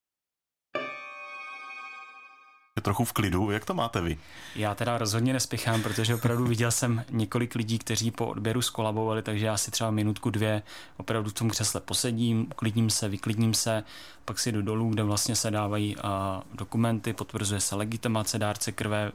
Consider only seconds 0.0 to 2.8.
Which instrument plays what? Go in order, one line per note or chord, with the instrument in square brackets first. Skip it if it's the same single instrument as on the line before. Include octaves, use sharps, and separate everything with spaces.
[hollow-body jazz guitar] D5 [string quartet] G5 C#6 D#6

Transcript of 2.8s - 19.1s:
je trochu v klidu. Jak to máte vy? Já teda rozhodně nespěchám, protože opravdu viděl jsem několik lidí, kteří po odběru skolabovali, takže já si třeba minutku, dvě opravdu v tom křesle posedím, uklidním se, vyklidním se, pak si jdu dolů, kde vlastně se dávají a, dokumenty, potvrzuje se legitimace dárce krve,